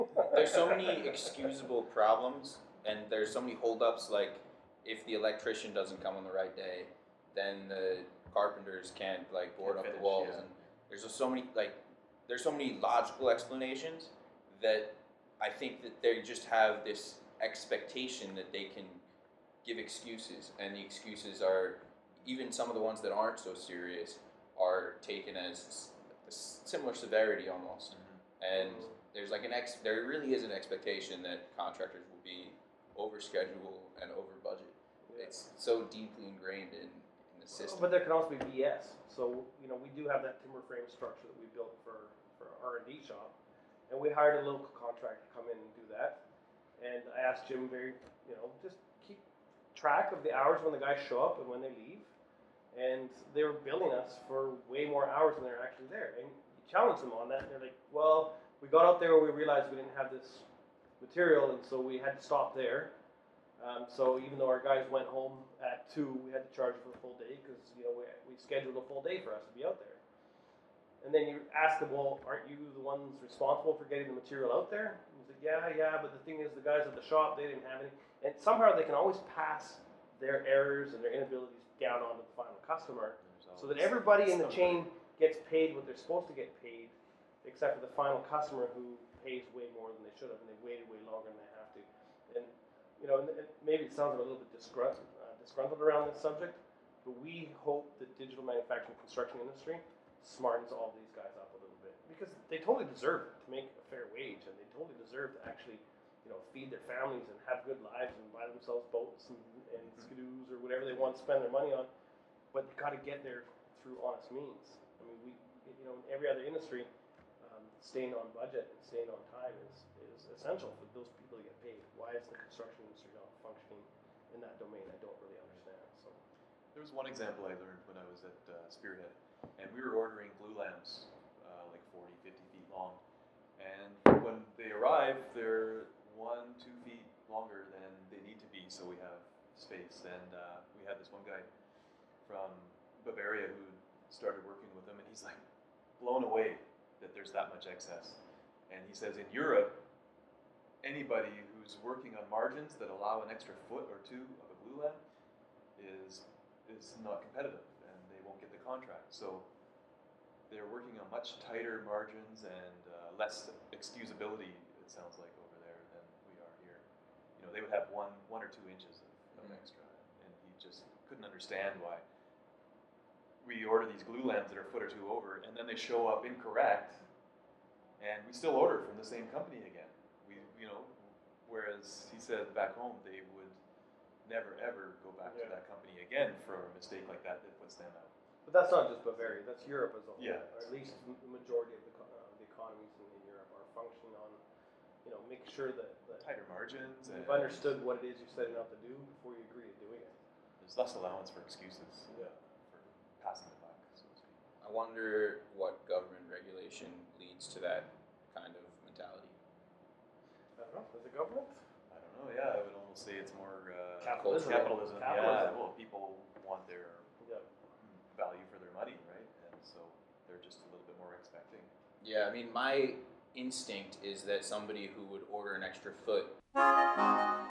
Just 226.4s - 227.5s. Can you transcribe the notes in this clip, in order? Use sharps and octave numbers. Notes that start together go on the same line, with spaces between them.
C#4 F4 G#4 C#5
D#5
G#3 C4 D#4 F#4 D#5
D#5